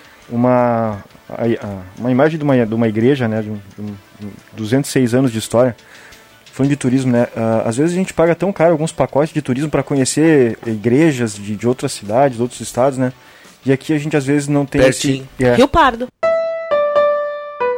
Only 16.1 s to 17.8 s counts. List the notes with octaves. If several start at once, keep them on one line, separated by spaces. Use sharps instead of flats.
E5
D5
D5
B4